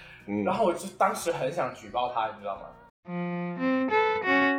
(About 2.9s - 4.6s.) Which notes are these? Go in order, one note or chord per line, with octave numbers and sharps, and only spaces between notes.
F3
C4
A4 B4
C#4 F#4